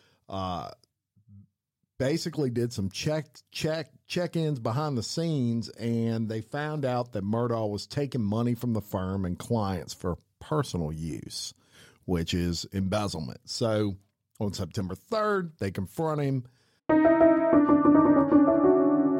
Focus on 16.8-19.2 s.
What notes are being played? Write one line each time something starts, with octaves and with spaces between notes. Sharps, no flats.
D#4
E4
E4
D4
D4
D4
D#4
D4
C#4
D4
E4
F#4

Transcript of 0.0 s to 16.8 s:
uh, basically did some check check check-ins behind the scenes and they found out that Murdaugh was taking money from the firm and clients for personal use, which is embezzlement. So on September 3rd, they confront him.